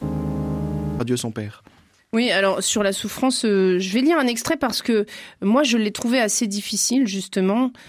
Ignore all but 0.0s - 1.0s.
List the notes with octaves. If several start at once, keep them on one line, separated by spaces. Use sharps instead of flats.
D#2 D3 G#3 C4